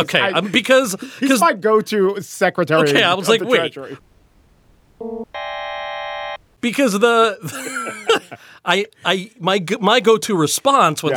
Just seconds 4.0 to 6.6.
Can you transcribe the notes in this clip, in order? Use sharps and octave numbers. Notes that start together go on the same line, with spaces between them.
A3 A#3
D5 E5 G5 G#5 C6 A#6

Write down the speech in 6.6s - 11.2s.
because the I I my my go to response when Yeah.